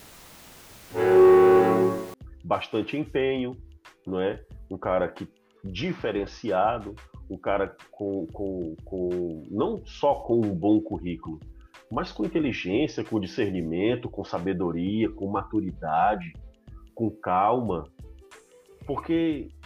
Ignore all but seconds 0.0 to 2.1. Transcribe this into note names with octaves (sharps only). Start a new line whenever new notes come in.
F#2 A2
F#4